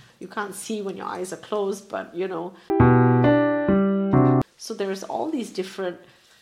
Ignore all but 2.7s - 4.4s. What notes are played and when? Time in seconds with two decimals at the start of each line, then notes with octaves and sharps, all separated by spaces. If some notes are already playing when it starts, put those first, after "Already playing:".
Already playing: E4 G4
2.80 B2
3.24 D4
3.68 G3
4.13 C3 D4 F#4